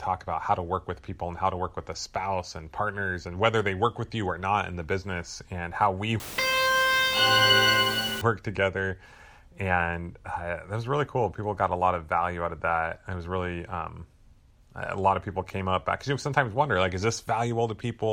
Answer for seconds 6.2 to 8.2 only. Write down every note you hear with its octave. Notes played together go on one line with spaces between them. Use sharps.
C5
A2 G4 F#6